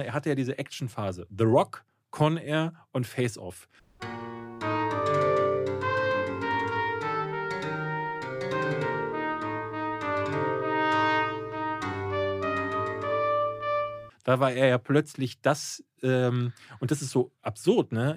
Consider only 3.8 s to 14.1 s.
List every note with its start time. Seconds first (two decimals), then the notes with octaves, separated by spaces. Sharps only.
4.01 A#2 F#4
4.61 A2 D#4
4.91 G2 D5
5.06 D3
5.14 C3
5.21 A#2
5.36 C3
5.66 G2
5.81 A2 C5
5.97 A#2
6.11 G2
6.27 F#2
6.41 A#2 A#4
6.51 A2
6.59 G2
6.67 A2 A#4
7.01 D#3 G3 A4
7.32 A#4
7.51 F#3
7.61 D#3 A#4
8.22 C3
8.41 F#3
8.51 D#3 C5
8.62 D3
8.71 C3
8.81 A#2 A#4
9.12 D#4
9.41 A2 D#4
9.72 D#4
10.01 G2 D4
10.17 A2
10.26 D3
10.32 C3 D#4
10.61 D#4
10.92 A2
11.52 D#4
11.81 G2 F#4
12.11 D5
12.42 F#2 D#5
12.56 G2
12.71 A2 D#5
12.86 A#2
13.01 A2 D5
13.61 D5